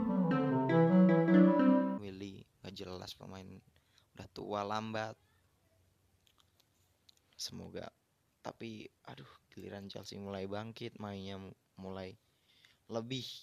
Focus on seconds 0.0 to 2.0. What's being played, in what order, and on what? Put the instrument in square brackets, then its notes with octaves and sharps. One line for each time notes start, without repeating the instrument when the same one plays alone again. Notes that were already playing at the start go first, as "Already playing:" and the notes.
Already playing: [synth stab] A3 B3 C4
[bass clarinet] G3
F#3
E3
[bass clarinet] D3 [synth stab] C4
[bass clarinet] D3
C3
[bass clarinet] E3 [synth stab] E4
[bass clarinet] F#3
[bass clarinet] E3 [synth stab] E4
[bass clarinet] F#3 [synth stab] E4
[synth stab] D4
[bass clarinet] G3
[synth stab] C4
[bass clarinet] G3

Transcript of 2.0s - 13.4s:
Willy? Gak jelas pemain. Udah tua lambat. Semoga. Tapi aduh giliran Chelsea mulai bangkit mainnya mulai lebih